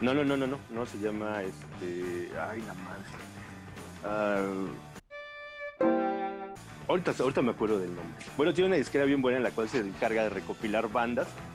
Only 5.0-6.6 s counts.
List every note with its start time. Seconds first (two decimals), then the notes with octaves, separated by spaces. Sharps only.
5.12 D5
5.81 G3 A#3 E4 C5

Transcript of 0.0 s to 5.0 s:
No, no, no, no, no, no, se llama, este, ay, la madre. Uh,